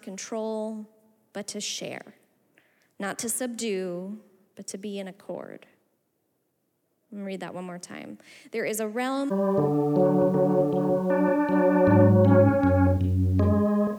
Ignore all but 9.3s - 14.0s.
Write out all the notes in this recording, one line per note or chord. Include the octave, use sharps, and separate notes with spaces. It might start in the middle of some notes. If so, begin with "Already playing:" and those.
Already playing: G3
D3
F#3
D3
F#3
D4
F#3
G#2
C#4
F#2
F#2
G#3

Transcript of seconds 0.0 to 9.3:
control, but to share, not to subdue, but to be in accord. Let me read that one more time. There is a realm